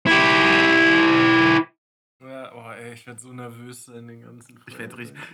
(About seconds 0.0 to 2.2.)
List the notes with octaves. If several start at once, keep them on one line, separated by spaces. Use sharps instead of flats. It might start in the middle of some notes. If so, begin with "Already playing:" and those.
E4 G4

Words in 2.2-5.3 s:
Ja, oh ey, ich werde so nervös sein den ganzen Ich werde richtig.